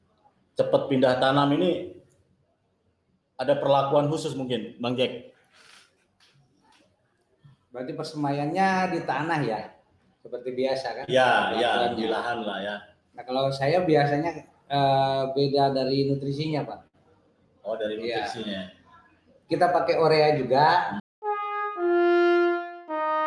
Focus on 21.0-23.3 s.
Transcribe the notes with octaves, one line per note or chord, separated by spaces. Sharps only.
G#4
F4
D#4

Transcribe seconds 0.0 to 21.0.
cepat pindah tanam ini ada perlakuan khusus mungkin, Bang Jack. Berarti persemaiannya di tanah ya, seperti biasa kan? Ya, ya di lahan lah ya. Nah kalau saya biasanya eh, beda dari nutrisinya pak. Oh dari iya. nutrisinya. Ya. Kita pakai urea juga, hmm.